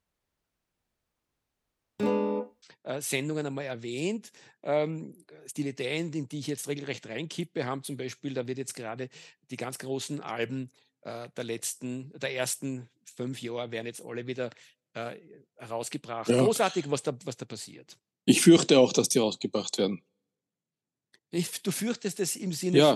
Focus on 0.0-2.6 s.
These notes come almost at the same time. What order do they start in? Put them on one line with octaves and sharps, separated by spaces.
G#3 D4 B3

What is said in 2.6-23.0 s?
äh, Sendungen einmal erwähnt. Ähm, Stile Dan, in die ich jetzt regelrecht reinkippe, haben zum Beispiel, da wird jetzt gerade die ganz großen Alben äh, der letzten, der ersten fünf Jahre werden jetzt alle wieder äh, rausgebracht. Ja. Großartig, was da, was da passiert. Ich fürchte auch, dass die rausgebracht werden. Ich, du fürchtest es im Sinne ja.